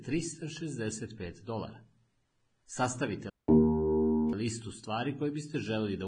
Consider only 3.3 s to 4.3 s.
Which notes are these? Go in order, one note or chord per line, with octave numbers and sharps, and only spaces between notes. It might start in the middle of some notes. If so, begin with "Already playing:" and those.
D#2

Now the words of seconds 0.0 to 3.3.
365 dolara. Sastavite